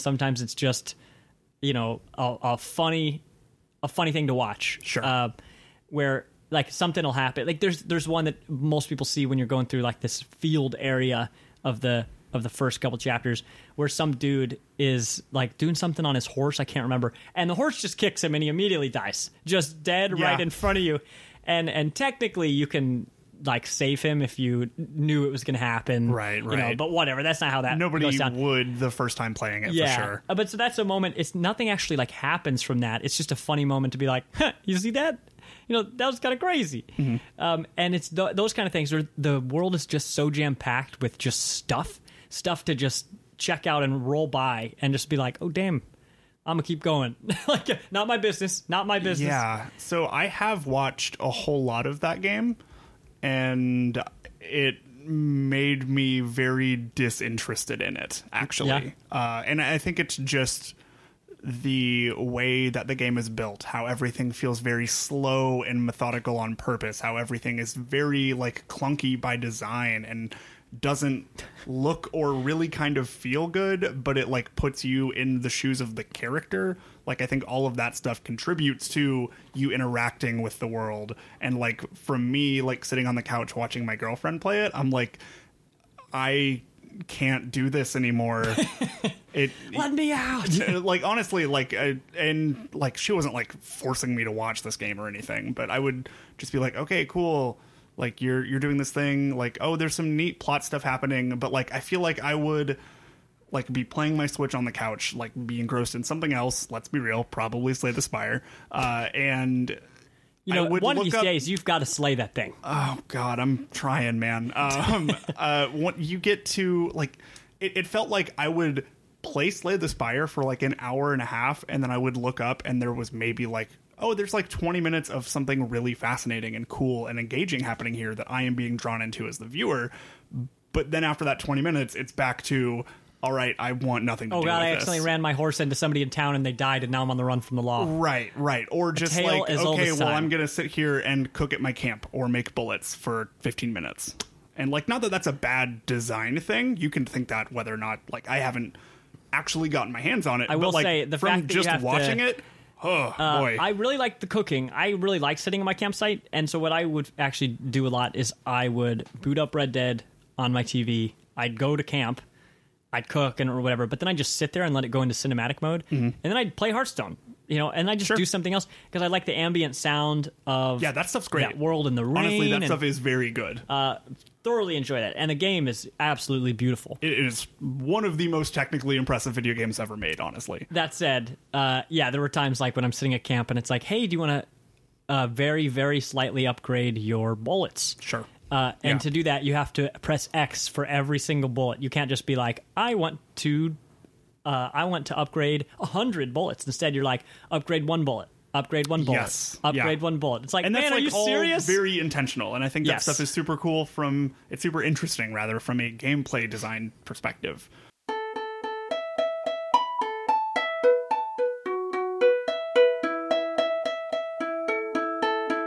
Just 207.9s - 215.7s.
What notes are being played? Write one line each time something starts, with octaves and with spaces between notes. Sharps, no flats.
A4
A4
A4
E5
E5
E5
B5
A4
A5
E5
B4
A5
B4
F#4
F#4
B4
E5
B4
E4
E5
E5
E5
E5
E4
A4
E4
A4
E4